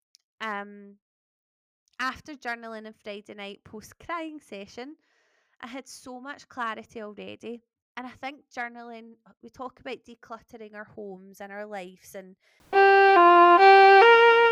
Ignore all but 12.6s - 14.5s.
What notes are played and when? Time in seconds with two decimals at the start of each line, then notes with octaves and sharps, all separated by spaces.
12.74 G4
13.16 F4
13.59 G4
14.01 A#4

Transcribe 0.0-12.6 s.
Um, after journaling on Friday night post crying session, I had so much clarity already and I think journaling, we talk about decluttering our homes and our lives and